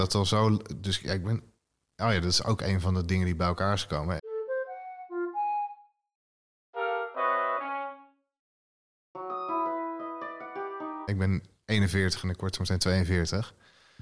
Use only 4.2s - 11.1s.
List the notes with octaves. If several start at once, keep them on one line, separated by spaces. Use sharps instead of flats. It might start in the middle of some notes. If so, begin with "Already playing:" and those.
A4
C5
F#5
F4
G#5
G4 A4 A#4 F5
C4 F#4 B4 C#5 D#5 E5
C#4
F#3
D#6
E4
B4
D#5
D5
F#5
G4
D#4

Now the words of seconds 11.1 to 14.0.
Ik ben 41 en ik word meteen 42